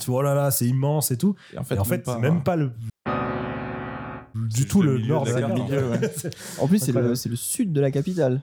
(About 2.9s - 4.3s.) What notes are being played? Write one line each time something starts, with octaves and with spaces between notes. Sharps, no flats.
A1 D2 B2 C4 D5 D#6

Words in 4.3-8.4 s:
du tout le nord de la carte, carte. milieu, ouais. C'est- En plus, c'est le, c'est le sud de la capitale.